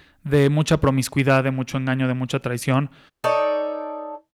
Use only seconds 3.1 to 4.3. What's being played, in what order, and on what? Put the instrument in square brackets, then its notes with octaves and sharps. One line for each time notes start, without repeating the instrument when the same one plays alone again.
[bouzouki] D#4 A4 C#5 D5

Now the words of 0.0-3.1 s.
de mucha promiscuidad, de mucho engaño, de mucha traición,